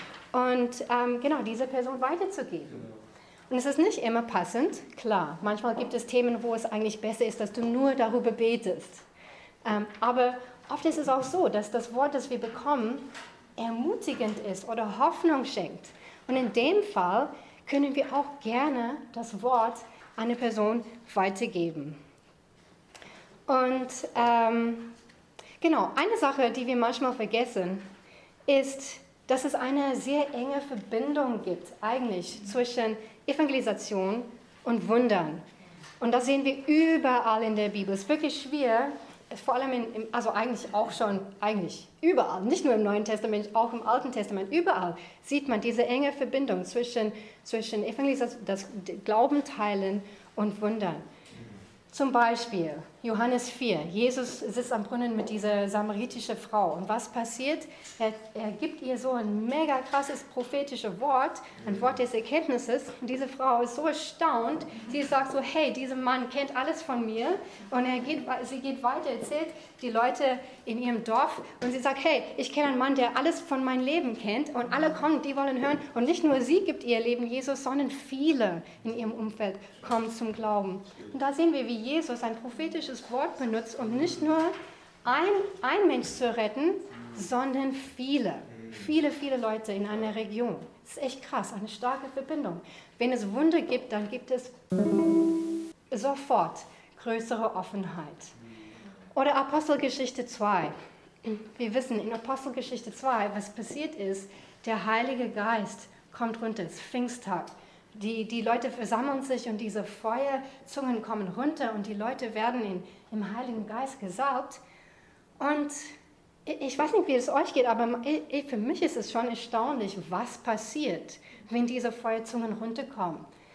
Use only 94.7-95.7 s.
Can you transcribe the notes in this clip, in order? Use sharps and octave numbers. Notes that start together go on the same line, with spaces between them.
F#3
G#3
E4
G4
E4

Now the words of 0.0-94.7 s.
und ähm, genau diese Person weiterzugeben. Und es ist nicht immer passend, klar. Manchmal gibt es Themen, wo es eigentlich besser ist, dass du nur darüber betest. Ähm, aber oft ist es auch so, dass das Wort, das wir bekommen, ermutigend ist oder Hoffnung schenkt. Und in dem Fall können wir auch gerne das Wort an eine Person weitergeben. Und ähm, genau, eine Sache, die wir manchmal vergessen, ist, dass es eine sehr enge Verbindung gibt eigentlich zwischen Evangelisation und Wundern. Und das sehen wir überall in der Bibel. Es ist wirklich schwer, vor allem, in, also eigentlich auch schon, eigentlich überall, nicht nur im Neuen Testament, auch im Alten Testament, überall sieht man diese enge Verbindung zwischen, zwischen Evangelisation, das Glauben teilen und Wundern. Zum Beispiel Johannes 4. Jesus sitzt am Brunnen mit dieser samaritischen Frau. Und was passiert? Er, er, gibt ihr so ein mega krasses prophetisches Wort, ein Wort des Erkenntnisses. Und diese Frau ist so erstaunt. Sie sagt so, hey, dieser Mann kennt alles von mir. Und er geht, sie geht weiter, erzählt die Leute in ihrem Dorf. Und sie sagt, hey, ich kenne einen Mann, der alles von meinem Leben kennt. Und alle kommen, die wollen hören. Und nicht nur sie gibt ihr Leben Jesus, sondern viele in ihrem Umfeld kommen zum Glauben. Und da sehen wir, wie Jesus ein prophetisches prophetisches Wort benutzt, um nicht nur ein, ein Mensch zu retten, sondern viele. Viele, viele Leute in einer Region. Das ist echt krass, eine starke Verbindung. Wenn es Wunder gibt, dann gibt es